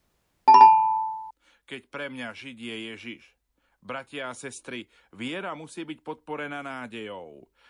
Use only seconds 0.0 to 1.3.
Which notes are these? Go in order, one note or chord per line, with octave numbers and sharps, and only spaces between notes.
A5
B5
A5